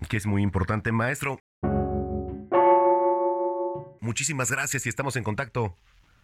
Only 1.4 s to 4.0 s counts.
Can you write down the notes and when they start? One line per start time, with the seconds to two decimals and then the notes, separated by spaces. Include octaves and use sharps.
1.63 C#2 F#2 G#3 C#4 F#4
2.52 F4 F#4 C#5 A5 C#6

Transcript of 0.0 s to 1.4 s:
Que es muy importante, maestro.